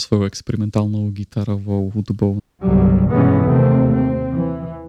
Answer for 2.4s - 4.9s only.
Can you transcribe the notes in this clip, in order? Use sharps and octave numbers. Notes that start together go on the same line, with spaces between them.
G1 C2 F#3 G3
G2 B2 E3 G#3 B3 C#4
D#2 C3 A3 C4
C4
E3